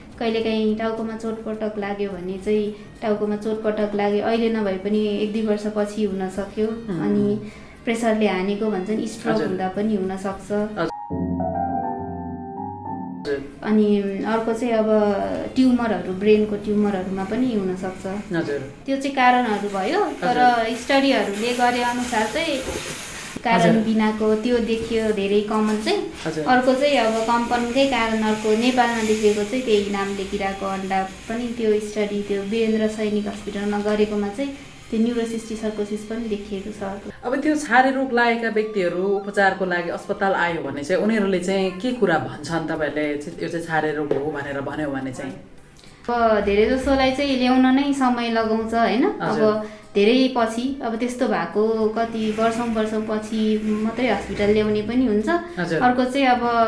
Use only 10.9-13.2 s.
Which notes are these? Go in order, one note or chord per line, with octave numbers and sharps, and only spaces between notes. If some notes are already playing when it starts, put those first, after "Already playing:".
Already playing: G#5 A#5
F2 D3 F#3 A3
F2 E5 F#5
F5 G5
D3 G3 B3 F5 G5
G5 A5
F2
D3 G3 B3
G2 G#5 A#5
D3 F#3 A3 C4 G5 A5